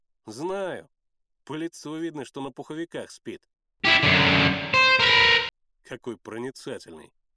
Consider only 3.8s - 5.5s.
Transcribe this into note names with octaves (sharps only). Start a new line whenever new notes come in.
E4 G4
F#2 D3
C5
A#4 B4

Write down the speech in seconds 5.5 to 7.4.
«Какой проницательный!»—